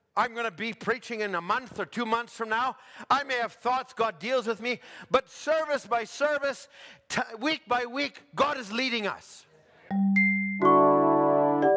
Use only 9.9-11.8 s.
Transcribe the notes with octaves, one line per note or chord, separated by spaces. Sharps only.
G3
C7
D3 D4 E4 F#4 C#6
G4 D5 F#5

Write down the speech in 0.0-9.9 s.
I'm going to be preaching in a month or two months from now. I may have thoughts, God deals with me, but service by service, t- week by week, God is leading us.